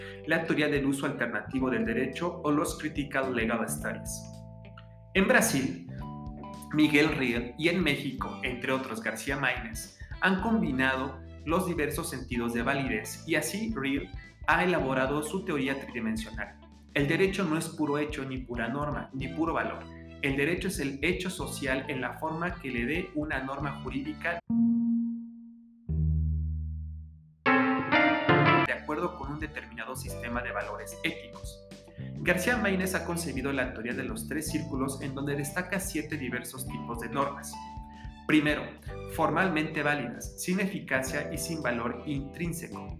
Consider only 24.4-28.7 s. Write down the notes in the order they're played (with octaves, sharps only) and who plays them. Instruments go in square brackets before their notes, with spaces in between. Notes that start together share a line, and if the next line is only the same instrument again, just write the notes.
[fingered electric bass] A#3
D#2
[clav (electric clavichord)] C4 C#4 A4 C#5
D4 D#4 D5 F5
D3 F3 F4
E4 F4 D5 E5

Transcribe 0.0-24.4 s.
la teoría del uso alternativo del derecho o los critical legal studies. En Brasil, Miguel Riel y en México, entre otros García Maínez, han combinado los diversos sentidos de validez y así Riel ha elaborado su teoría tridimensional. El derecho no es puro hecho ni pura norma, ni puro valor. El derecho es el hecho social en la forma que le dé una norma jurídica